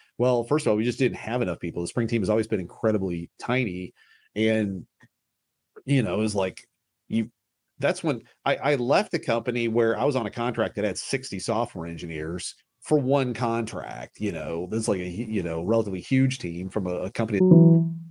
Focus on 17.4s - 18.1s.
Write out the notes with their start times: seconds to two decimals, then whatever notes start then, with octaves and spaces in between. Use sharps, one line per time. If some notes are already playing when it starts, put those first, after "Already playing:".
Already playing: F#3
17.51 E3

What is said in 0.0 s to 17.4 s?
well first of all we just didn't have enough people. The spring team has always been incredibly tiny and you know it was like you that's when I, I left the company where I was on a contract that had 60 software engineers for one contract. You know, this is like a you know relatively huge team from a, a company